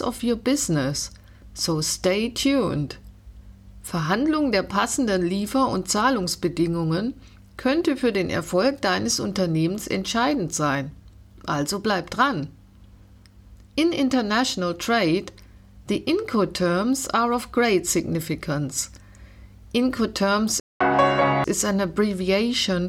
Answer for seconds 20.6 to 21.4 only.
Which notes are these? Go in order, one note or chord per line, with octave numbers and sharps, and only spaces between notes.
C#2 C#3 F#4
C#5
C#2 C#3 C#5